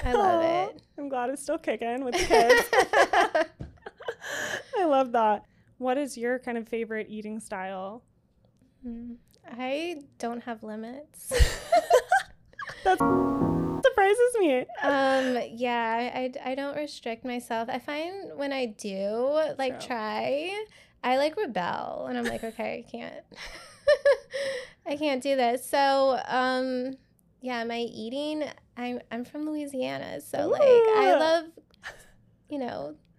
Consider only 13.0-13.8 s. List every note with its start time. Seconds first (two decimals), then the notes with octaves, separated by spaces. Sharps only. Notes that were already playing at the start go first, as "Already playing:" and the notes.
Already playing: E2 A#3 C#4
13.09 B2
13.41 E2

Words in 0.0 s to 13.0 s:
I love it. I'm glad it's still kicking with the kids. I love that. What is your kind of favorite eating style? Mm, I don't have limits. That